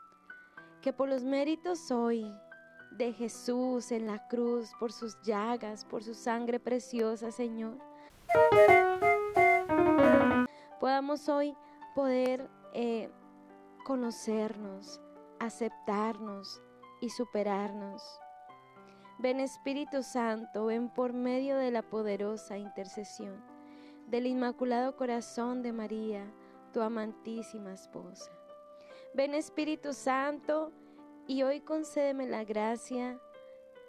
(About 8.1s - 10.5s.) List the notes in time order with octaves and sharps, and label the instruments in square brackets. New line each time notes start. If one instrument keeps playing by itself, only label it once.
[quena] F5
[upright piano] A#4 [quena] D#5
[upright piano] G#4 [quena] D#5
[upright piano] F#4 [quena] F5
[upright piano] G#4 [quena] F5
[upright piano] F#4 [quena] F5
[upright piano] D#4
F4
D#4
C#4
[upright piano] B3 [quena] D#5
[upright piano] C#4
B3
B3